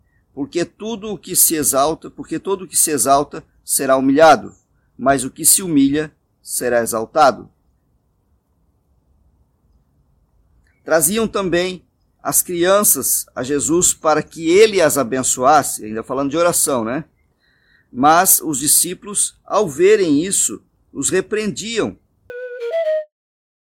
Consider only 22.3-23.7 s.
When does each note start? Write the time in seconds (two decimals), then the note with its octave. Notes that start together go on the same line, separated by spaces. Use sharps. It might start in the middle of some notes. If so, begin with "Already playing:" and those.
Already playing: B4
22.59 A#4
22.72 E5
22.84 D#5